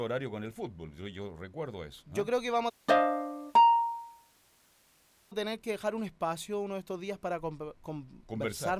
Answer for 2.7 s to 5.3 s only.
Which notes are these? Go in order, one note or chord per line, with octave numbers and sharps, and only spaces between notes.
D4 C5 D#5 F5
A#5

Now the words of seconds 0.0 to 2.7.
a horario con el fútbol. Yo, yo recuerdo eso. ¿no? Yo creo que vamos